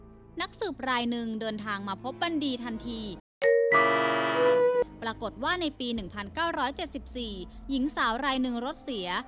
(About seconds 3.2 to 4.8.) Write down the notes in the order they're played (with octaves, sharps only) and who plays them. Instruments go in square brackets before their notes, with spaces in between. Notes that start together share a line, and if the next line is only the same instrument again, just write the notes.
[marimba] A#4 C#5
[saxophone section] A#2 C#3 E4 [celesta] D6 B6
[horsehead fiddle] B4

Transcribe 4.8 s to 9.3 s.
ปรากฏว่าในปี 1974 หญิงสาวรายหนึ่งรถเสีย